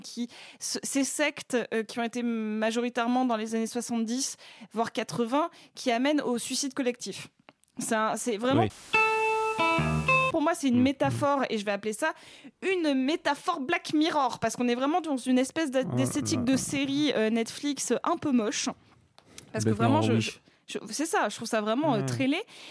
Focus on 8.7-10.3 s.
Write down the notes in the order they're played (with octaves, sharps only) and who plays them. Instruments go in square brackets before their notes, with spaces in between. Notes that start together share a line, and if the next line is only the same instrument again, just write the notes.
[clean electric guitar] A4
E4
D#2
C5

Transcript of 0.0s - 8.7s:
qui ce- ces sectes euh, qui ont été majoritairement dans les années 70 voire 80 qui amènent au suicide collectif. C'est vraiment Oui.